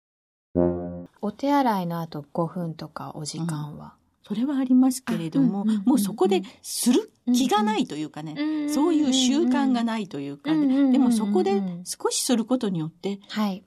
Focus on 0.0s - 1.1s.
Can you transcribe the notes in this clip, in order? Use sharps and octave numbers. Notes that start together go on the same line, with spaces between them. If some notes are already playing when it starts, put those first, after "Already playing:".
F2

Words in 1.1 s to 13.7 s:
お手洗いの後5分とかお時間は、それはありますけれども、もうそこでする気がないというかね、そういう習慣がないというか、ね、でもそこで少しすることによって、はい。